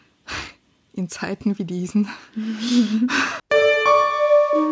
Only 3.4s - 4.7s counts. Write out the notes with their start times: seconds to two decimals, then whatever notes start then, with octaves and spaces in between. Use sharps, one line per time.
3.51 A4 D5
3.86 D5 C#6 D6
4.54 D#4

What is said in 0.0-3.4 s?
in Zeiten wie diesen,